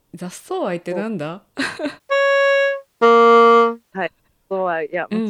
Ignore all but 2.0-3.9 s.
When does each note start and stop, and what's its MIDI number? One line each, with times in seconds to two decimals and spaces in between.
2.11 2.75 73
3.02 3.70 58